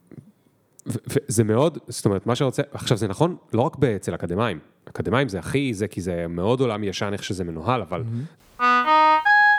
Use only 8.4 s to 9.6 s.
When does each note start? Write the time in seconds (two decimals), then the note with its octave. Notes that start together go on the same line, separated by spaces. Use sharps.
8.61 B3
8.86 D#4
9.26 G#5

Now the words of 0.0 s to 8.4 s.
וזה מאוד, זאת אומרת, מה שרוצה, עכשיו זה נכון לא רק אצל אקדמאים, אקדמאים זה הכי זה, כי זה מאוד עולם ישן איך שזה מנוהל, אבל Mm-hmm.